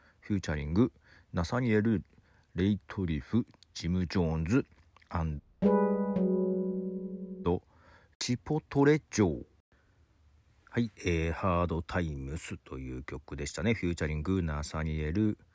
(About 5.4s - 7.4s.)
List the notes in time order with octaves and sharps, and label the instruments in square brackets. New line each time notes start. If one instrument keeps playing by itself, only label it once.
[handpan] G3 G#3 G#4 B4
F#3